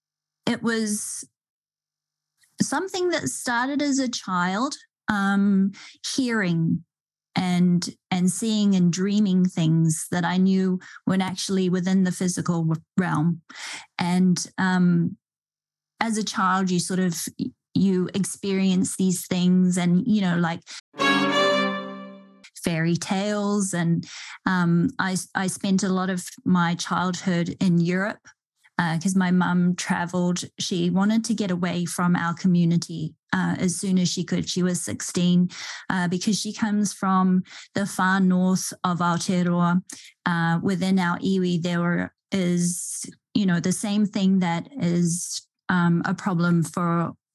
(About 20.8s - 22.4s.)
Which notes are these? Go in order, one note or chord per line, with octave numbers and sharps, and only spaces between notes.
D3 G3 A#3 C#4 C#5
G3 C4 D5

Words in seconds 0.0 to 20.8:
it was something that started as a child, um, hearing and and seeing and dreaming things that I knew were actually within the physical realm. And um, as a child, you sort of you experience these things and you know like